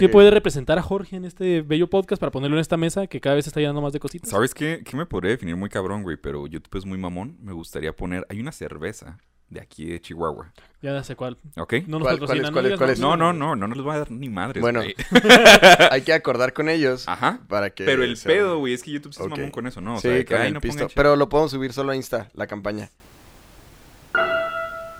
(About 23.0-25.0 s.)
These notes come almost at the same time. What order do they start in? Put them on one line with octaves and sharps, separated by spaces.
F6 E5 E6